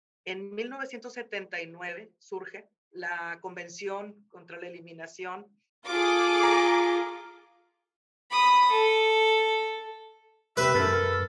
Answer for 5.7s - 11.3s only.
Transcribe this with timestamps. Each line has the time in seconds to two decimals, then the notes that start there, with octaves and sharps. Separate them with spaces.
5.86 F4 G#4 A4 D6
6.43 A#5
8.31 B5 D#6
8.70 A4
10.57 G4 B4 E5
10.75 F#2 A4 A#4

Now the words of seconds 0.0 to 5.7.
En 1979 surge la Convención contra la Eliminación